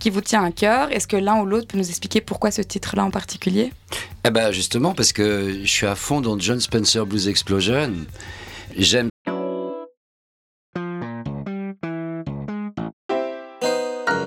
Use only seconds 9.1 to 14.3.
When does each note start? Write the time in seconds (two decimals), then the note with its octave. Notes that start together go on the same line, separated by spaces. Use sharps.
9.27 F#3 C#4 D4 E4 B4 D5
10.75 F3
11.01 A#2
11.25 C#2
11.46 G3
11.83 E3
12.26 C#2
12.48 G#3
12.77 A1
13.09 C4 E4 G4
13.62 B3 D#4 C5
14.07 C#2 F#2 A#5 F6 F#6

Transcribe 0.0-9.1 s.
qui vous tient à cœur. Est-ce que l'un ou l'autre peut nous expliquer pourquoi ce titre-là en particulier? Eh ben justement parce que je suis à fond dans John Spencer Blues Explosion. J'aime